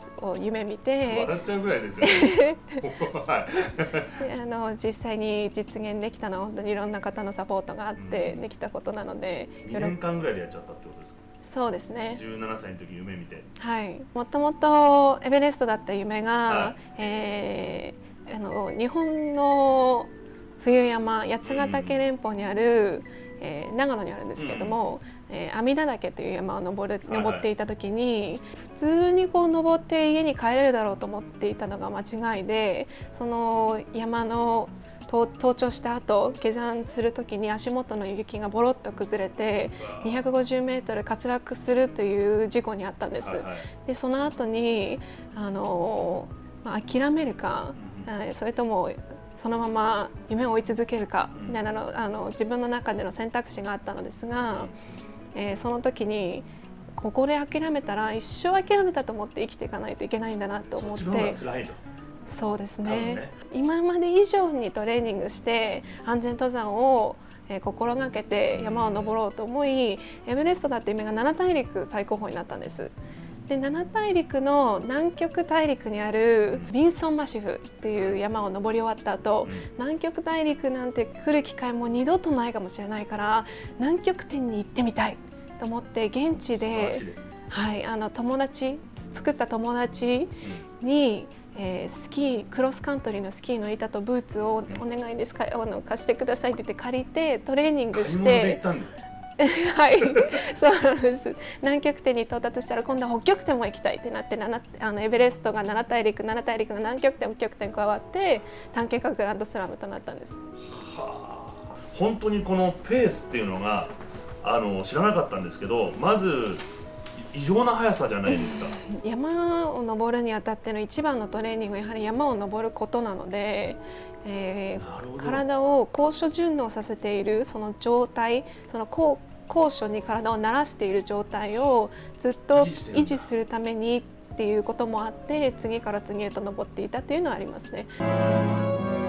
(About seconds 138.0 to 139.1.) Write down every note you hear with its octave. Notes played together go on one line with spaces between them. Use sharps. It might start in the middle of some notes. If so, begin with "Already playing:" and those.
Already playing: A2 F3 G#3 C4 E4 C#5
E2 B2 G3